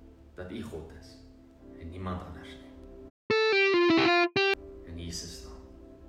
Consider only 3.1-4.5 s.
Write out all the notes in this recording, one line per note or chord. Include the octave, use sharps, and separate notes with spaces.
A4
G4
F4
E4
G4
F4
G4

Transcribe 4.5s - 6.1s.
In Jesus naam.